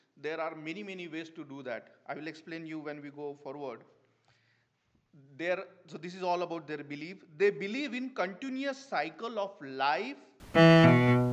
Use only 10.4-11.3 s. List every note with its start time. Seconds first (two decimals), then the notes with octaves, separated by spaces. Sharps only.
10.55 E3
10.84 B2